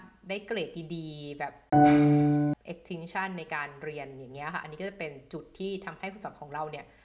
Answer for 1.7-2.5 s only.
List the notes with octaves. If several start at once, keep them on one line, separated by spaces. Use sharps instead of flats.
D3 F#5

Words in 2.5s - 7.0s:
extension ในการเรียนอย่างเงี้ยค่ะ อันนี้ก็จะเป็นจุดที่ทำให้คุณสมบัติของเราเนี่ย